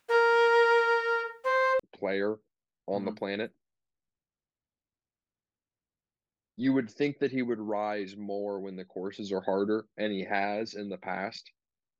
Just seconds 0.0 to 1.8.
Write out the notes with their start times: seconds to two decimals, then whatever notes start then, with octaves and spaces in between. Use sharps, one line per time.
0.09 A#4
1.44 C5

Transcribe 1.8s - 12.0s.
player on the Mhm. planet. You would think that he would rise more when the courses are harder, and he has in the past.